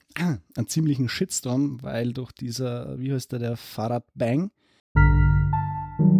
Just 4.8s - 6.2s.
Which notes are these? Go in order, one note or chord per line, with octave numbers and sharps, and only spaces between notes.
A#1 G2 D3 A#5 F6 B6
A5
D#3 F#3 G3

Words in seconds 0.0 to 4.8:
einen ziemlichen Shitstorm, weil durch dieser, wie heißt der, der Fahrrad Bang